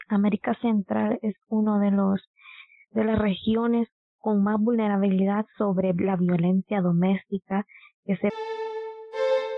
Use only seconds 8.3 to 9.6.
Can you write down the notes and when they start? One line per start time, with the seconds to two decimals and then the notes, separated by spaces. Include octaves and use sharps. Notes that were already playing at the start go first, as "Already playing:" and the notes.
Already playing: A4
9.14 A4 C5